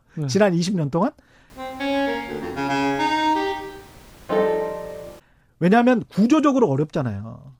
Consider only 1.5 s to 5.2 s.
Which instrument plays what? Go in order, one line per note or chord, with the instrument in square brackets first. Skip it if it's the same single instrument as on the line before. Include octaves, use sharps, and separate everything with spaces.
[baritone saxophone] C4
C#4
A#3
D2
F2
C#3
C#3
D#4
G4
[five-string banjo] F3 G3 D#4 F4 A4